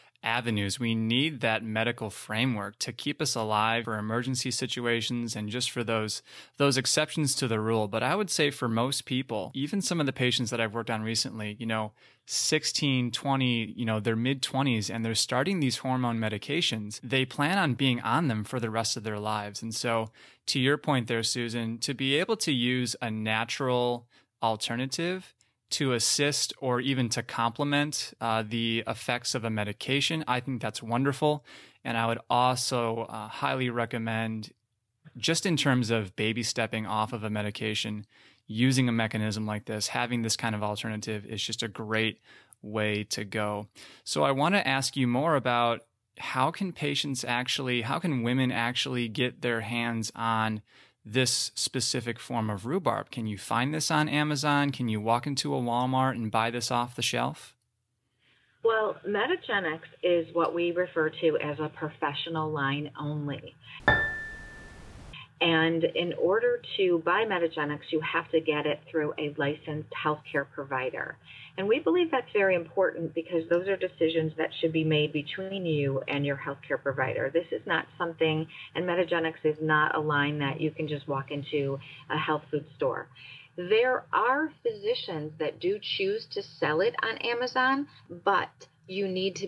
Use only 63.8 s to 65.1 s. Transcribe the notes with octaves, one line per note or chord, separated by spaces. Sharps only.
A6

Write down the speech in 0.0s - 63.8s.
avenues. We need that medical framework to keep us alive for emergency situations and just for those, those exceptions to the rule. But I would say for most people, even some of the patients that I've worked on recently, you know, 16, 20, you know, they're mid 20s and they're starting these hormone medications, they plan on being on them for the rest of their lives. And so to your point there, Susan, to be able to use a natural alternative to assist or even to complement uh, the effects of a medication. I think that's wonderful. And I would also uh, highly recommend, just in terms of baby stepping off of a medication, using a mechanism like this, having this kind of alternative is just a great way to go. So I want to ask you more about how can patients actually, how can women actually get their hands on this specific form of rhubarb. Can you find this on Amazon? Can you walk into a Walmart and buy this off the shelf? Well, Metagenics is what we refer to as a professional line only.